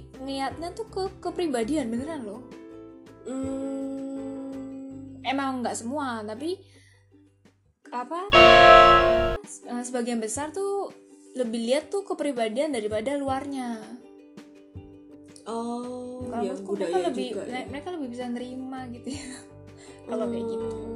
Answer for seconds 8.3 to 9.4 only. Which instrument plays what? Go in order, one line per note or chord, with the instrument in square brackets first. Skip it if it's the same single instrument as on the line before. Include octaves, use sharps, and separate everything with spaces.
[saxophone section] A#2 F3 E5 [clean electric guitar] F4 C#5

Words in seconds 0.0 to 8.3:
niatnya tuh ke kepribadian beneran loh. Hmm, Emang nggak semua, tapi apa